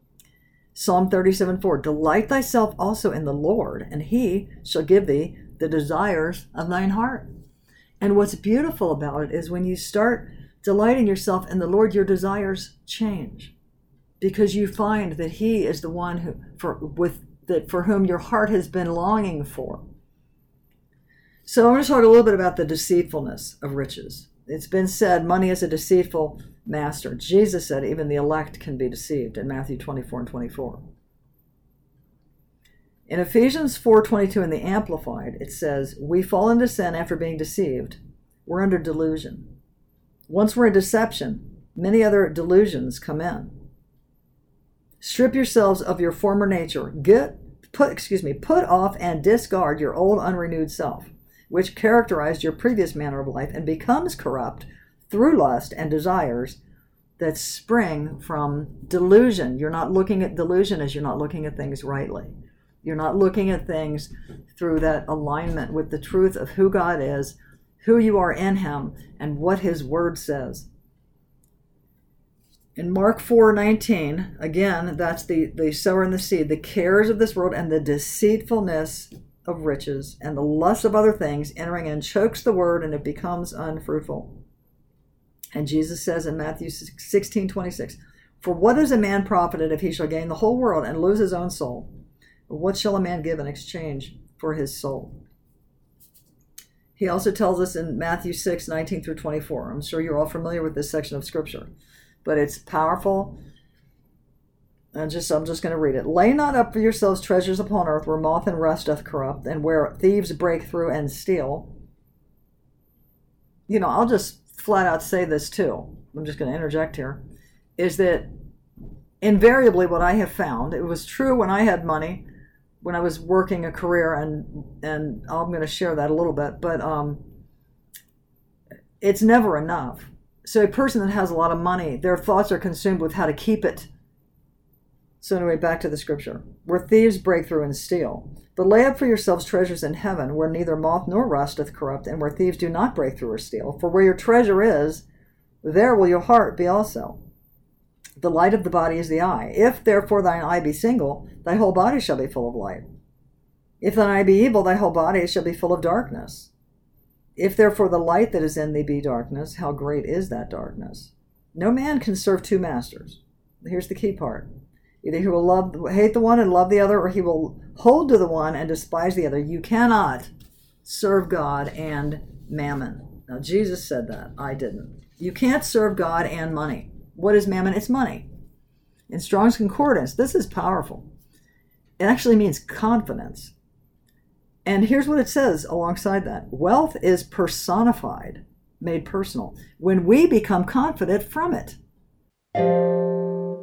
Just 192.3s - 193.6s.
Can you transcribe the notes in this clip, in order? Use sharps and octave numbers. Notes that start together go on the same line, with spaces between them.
F3 G4 D5 D#5 F5